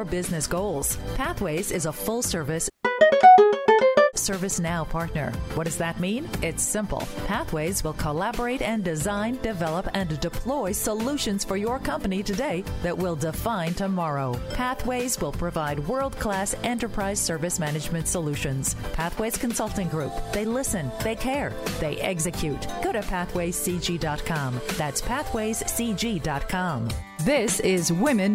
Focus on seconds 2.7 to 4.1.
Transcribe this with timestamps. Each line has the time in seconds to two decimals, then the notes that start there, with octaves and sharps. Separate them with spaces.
2.84 B4
3.01 D#5
3.12 C#5
3.23 F#5
3.38 G#4
3.53 C#5
3.68 A4
3.81 C5
3.97 D5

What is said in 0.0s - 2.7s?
business goals. Pathways is a full service